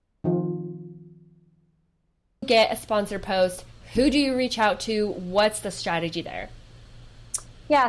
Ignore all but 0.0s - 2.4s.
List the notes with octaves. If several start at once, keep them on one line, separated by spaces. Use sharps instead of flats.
D#3 F3 F4